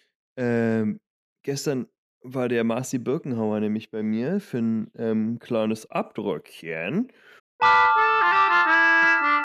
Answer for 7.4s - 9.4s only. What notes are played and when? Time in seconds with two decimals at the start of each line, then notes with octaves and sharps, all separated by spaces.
7.62 B4 A5 D6 F6
7.97 A4
8.22 F4
8.32 G4 A5 E6 A6 E7
8.49 F4
8.67 E4
9.02 F6 B6 E7
9.23 D4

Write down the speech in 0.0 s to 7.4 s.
ähm, gestern war der Marci Birkenhauer nämlich bei mir für ein ähm, kleines Abdrückchen